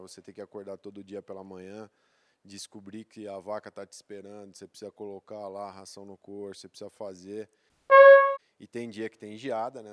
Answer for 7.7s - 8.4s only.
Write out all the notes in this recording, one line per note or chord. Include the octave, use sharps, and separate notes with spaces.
C#5